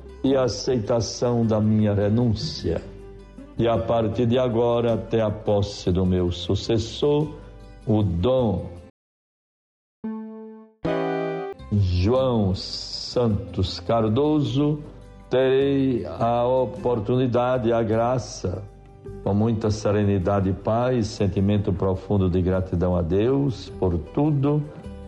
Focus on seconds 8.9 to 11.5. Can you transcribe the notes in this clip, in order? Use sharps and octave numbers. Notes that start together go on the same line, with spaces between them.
A3
E3 C#4 G4 D#5 F#5